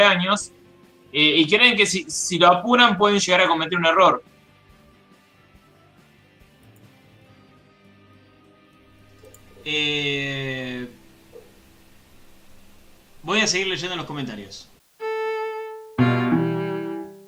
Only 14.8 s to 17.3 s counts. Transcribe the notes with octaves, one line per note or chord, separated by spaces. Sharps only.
A4
B2 G3 F4
E3 G3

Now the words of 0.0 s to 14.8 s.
años, eh, y creen que si lo apuran pueden llegar a cometer un error. Eh, voy a seguir leyendo los comentarios.